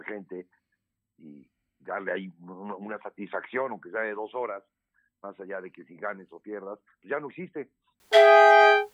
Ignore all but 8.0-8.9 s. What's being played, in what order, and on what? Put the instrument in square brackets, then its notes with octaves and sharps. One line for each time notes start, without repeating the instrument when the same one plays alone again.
[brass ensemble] G#4 G5 [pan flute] E5